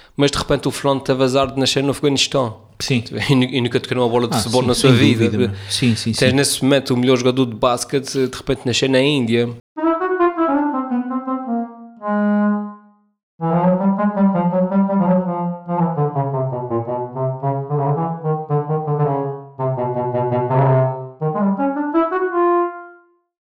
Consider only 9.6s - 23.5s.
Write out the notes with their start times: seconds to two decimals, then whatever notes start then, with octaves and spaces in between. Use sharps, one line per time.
9.77 D#4
9.83 E4
10.01 F#4
10.20 F4
10.37 E4
10.48 C#4
10.55 D4
10.73 C4
10.91 B3
11.10 C4
11.27 C4
11.46 A#3
11.99 G#3
13.41 E3
13.52 F3
13.63 F#3
13.80 G3
13.98 G#3
14.16 G3
14.35 F3
14.52 F#3
14.71 G3
14.89 G3
15.00 F3
15.07 F#3
15.25 F3
15.68 F3
15.79 E3
15.97 D3
16.15 C#3
16.33 C3
16.52 B2
16.70 A#2
16.87 B2
17.15 C3
17.42 C#3
17.70 D3
17.77 C#3
17.86 D3
17.96 E3
18.24 D#3
18.50 D3
18.69 D#3
18.87 D3
18.98 D3
19.05 C#3
19.59 C3
19.77 B2
19.95 B2
20.14 B2
20.31 B2
20.50 C3
20.56 C#3
20.64 C3
21.21 D#3
21.34 G#3
21.40 G3
21.58 C#4
21.76 D4
21.94 E4
22.12 F#4
22.31 F4